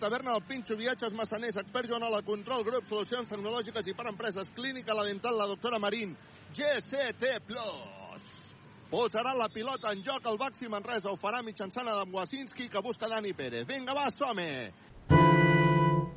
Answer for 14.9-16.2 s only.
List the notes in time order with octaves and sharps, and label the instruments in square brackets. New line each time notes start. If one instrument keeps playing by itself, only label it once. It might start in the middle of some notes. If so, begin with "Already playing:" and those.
[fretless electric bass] D3 E3 F3 [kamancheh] B4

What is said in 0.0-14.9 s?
taverna del Pinxo, viatges massaners, expert Joanola, control, grup, solucions tecnològiques i per empreses, clínica, la dental, la doctora Marín, GCT Plus. Posarà la pilota en joc el Baxi Manresa, ho farà mitjançant Adam Wasinski, que busca Dani Pérez. Vinga, va, som -hi.